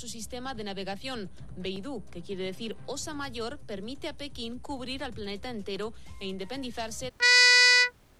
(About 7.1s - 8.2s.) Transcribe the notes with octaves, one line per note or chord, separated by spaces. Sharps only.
B4